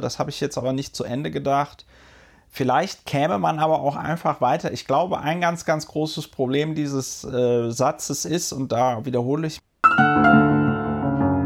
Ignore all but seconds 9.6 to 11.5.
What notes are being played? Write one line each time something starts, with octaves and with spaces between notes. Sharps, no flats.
E6
F6
D3 F#5 F#6
D2
F5 F6
D3
D2
D3
D2
C#3
F#2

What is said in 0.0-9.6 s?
Das habe ich jetzt aber nicht zu Ende gedacht. Vielleicht käme man aber auch einfach weiter. Ich glaube, ein ganz, ganz großes Problem dieses äh, Satzes ist, und da wiederhole ich